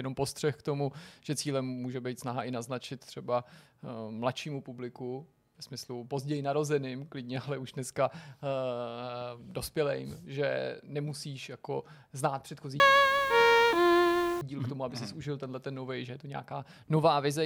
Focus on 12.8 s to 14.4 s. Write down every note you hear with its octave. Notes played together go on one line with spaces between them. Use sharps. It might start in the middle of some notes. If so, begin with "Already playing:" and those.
Already playing: C#5
A#4
F4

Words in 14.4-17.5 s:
díl k tomu, aby si užil tenhle ten nový, že je to nějaká nová vize,